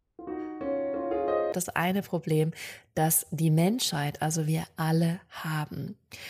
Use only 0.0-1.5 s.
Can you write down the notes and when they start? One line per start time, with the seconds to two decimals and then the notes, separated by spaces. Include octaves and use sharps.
0.19 F4
0.27 D#4 F#4
0.61 C#4 F4
0.94 C#4 F4
1.11 F4 G#4
1.28 C5 D#5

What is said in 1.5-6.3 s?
Das eine Problem, das die Menschheit, also wir alle haben.